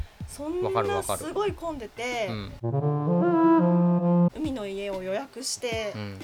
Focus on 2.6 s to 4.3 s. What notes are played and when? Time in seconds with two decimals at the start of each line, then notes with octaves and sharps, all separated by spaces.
2.63 A#2
2.72 C#3
2.81 D3
3.08 F3
3.23 F4
3.34 E4
3.60 F3
4.00 F3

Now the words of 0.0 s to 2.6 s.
そんなすごい混んでて、うん。